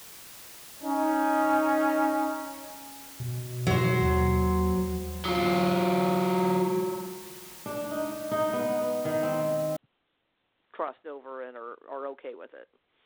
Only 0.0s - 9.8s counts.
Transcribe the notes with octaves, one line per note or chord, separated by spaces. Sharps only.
C#4 D#4
B2
F#3 C5
D#2
F#3 F4
D4
D#4
D#4
B3
D#3
C4